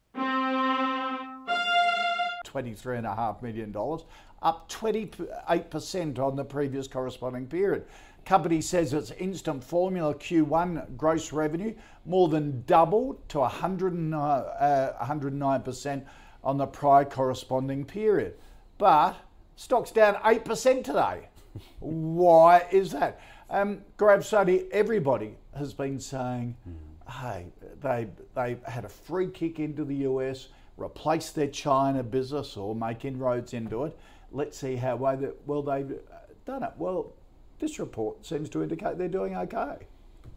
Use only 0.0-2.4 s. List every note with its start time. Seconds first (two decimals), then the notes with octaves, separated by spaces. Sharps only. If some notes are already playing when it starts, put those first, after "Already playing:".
0.17 C4
1.48 F5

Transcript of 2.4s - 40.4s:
$23.5 million, up 28% on the previous corresponding period. Company says its instant formula Q1 gross revenue more than doubled to 109, uh, 109% on the prior corresponding period. But stock's down 8% today. Why is that? Um, Gaurav Sodhi, everybody has been saying, hey, they, they had a free kick into the US, replace their China business or make inroads into it. Let's see how well they've uh, done it. Well, this report seems to indicate they're doing okay.